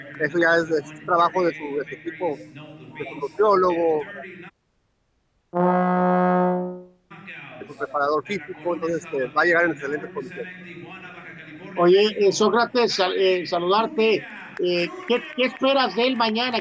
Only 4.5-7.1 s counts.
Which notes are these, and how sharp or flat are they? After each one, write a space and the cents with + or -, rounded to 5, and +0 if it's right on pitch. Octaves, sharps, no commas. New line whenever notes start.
F#3 -40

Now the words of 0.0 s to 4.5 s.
eso ya es, es trabajo de su, de su equipo, de su nutriólogo,